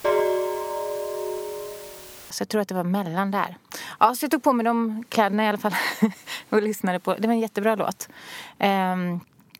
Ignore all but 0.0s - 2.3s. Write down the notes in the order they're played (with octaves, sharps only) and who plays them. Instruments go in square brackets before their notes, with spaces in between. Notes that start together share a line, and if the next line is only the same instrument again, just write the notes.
[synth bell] F#4 G#4 D5 D#5 A#5 C6